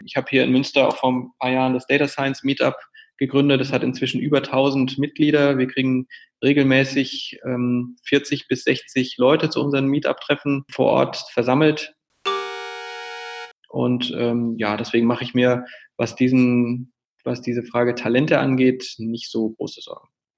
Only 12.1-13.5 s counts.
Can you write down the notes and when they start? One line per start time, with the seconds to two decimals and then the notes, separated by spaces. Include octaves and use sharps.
12.26 G4 A#4 F#5 G#5 D6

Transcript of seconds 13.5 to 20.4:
Und ähm, ja, deswegen mache ich mir, was diesen, was diese Frage Talente angeht, nicht so große Sorgen.